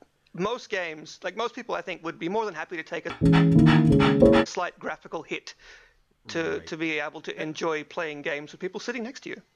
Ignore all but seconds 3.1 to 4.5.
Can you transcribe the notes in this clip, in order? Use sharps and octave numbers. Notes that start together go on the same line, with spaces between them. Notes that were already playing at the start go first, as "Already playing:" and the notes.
E3 G#3 C#4
D#3 A#3 E4
C#3 G#3 C#4
A#3 E4 G#4 C#5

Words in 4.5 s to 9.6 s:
slight graphical hit to Right. to be able to enjoy playing games with people sitting next to you.